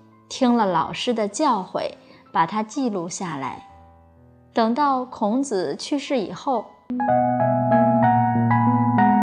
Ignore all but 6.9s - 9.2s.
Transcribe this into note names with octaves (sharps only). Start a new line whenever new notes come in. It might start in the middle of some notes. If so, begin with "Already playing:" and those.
Already playing: B3
G#5
B2 D#5 F#5
B2 E5 G#5
A#3 E5 G#5
A#2 F#5 A#5
A#2
G#5 B5
B3
G#3 F#5 A#5